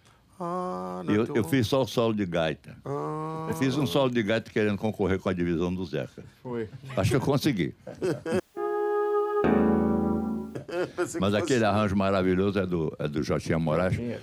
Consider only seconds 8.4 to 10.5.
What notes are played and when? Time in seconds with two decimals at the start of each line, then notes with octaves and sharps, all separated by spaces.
8.57 F4 G#4
9.44 E2 G3 A3 C#4 F#4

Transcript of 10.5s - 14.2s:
Mas aquele arranjo maravilhoso é do, é do Jotinha Moraes,